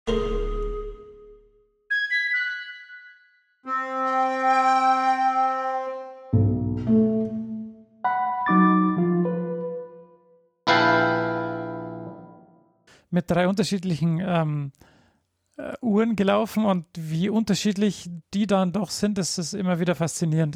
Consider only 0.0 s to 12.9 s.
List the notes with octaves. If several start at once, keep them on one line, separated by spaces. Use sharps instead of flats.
D1 A3 G#4 A#4 C5
G#6
B6
F#6
C4
G5
B1
A3
F#5 B5
F#3 D#4 D6 A6
F3 F4
B4
A#1 E4 B4 F5 G5 A5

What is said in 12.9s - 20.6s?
mit drei unterschiedlichen ähm, äh, Uhren gelaufen und wie unterschiedlich die dann doch sind, das ist immer wieder faszinierend.